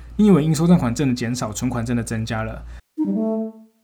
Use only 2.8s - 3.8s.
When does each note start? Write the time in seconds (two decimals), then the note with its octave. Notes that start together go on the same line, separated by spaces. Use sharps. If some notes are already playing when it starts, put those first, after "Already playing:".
2.98 D#4
3.06 G3
3.14 A3